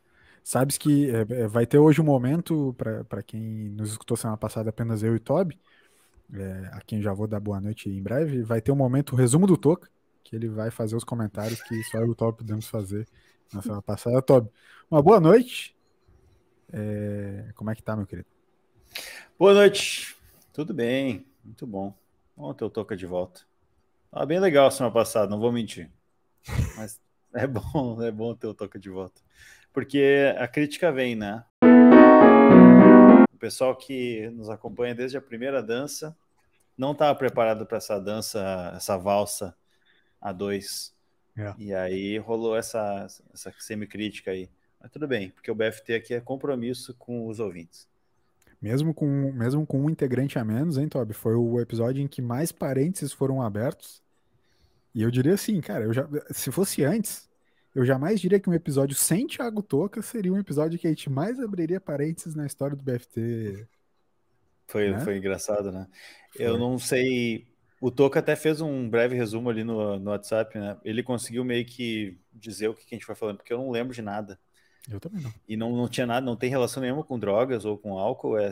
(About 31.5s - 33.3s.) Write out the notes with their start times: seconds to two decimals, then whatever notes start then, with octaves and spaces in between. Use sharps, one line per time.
31.62 B3 E4 A4
31.91 C4 D#4 F#4 A4
32.21 A#3 C#4 E4 G#4
32.49 B2 F#3 B3 E4
32.79 G3 B3 D#4 F#4
33.08 A3 C4 F4 A#4